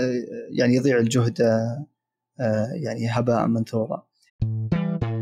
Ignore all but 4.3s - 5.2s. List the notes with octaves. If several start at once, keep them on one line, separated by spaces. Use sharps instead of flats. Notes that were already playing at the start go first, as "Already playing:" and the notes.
A2
E3 G3
A2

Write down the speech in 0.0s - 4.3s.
يعني يضيع الجهد يعني هباء منثورا.